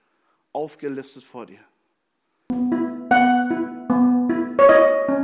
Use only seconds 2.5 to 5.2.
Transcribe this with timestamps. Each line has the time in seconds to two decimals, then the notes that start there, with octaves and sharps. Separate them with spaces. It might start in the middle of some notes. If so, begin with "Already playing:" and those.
Already playing: B3
2.72 E4
3.11 B3 F#5
3.51 E4
3.90 B3
4.29 E4
4.59 C#5
4.69 E4 D#5
5.09 C#4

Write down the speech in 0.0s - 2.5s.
Aufgelistet vor dir.